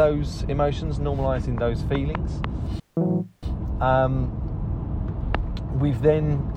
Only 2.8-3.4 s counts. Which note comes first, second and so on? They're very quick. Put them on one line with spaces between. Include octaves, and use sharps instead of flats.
E3 F#3 A2